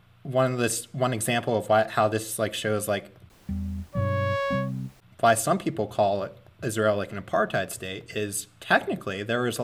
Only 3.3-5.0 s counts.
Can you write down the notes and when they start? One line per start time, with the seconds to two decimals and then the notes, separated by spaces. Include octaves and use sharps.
3.49 E2 G3
3.95 G2 B2 F#3 C#5
4.50 C3 G3 C4